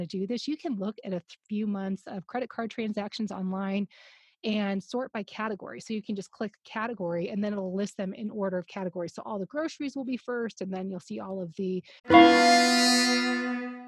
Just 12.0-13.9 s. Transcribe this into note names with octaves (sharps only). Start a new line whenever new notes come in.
B3 E4 F4 B4 F5 B5 C#6